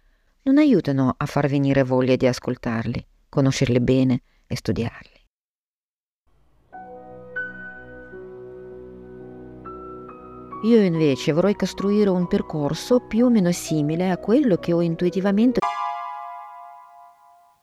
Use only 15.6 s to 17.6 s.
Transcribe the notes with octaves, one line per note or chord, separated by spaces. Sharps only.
F5 G#5 B5 C6 D6